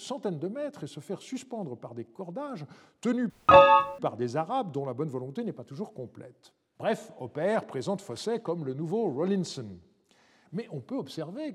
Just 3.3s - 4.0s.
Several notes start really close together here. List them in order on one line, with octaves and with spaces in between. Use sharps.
D#6 C#5 A5